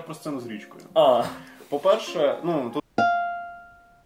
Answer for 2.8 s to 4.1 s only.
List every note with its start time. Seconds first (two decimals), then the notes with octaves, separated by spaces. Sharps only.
2.98 F5